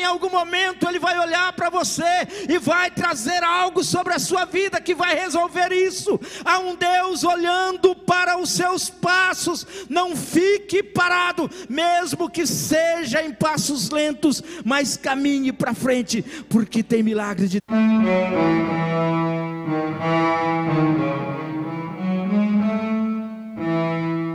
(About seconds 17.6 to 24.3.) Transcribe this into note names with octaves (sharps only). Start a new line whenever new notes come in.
A3
F#3
E3
E3
D#3
E3
D#3
C#3
D#3
E3
F#3
G#3
A3
E3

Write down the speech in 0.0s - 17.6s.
algum momento Ele vai olhar para você e vai trazer algo sobre a sua vida que vai resolver isso. Há um Deus olhando para os seus passos, não fique parado, mesmo que seja em passos lentos, mas caminhe para frente, porque tem milagres de